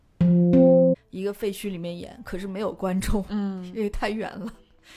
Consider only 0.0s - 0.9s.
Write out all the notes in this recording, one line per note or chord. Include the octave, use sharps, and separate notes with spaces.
F3
C4